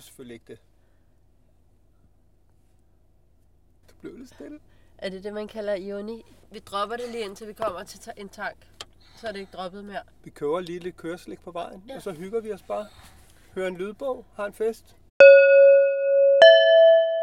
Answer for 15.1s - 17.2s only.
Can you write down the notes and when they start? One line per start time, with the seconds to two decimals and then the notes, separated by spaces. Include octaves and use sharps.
15.20 C#5
16.42 E5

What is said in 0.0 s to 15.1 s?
selvfølgelig ikke det. Du blev lidt stille. Er det det, man kalder ironi? Vi dropper det lige indtil vi kommer til en tank. Så er det ikke droppet mere. Vi køber lige lidt køreslik på vejen, Ja. og så hygger vi os bare. Hører en lydbog, har en fest.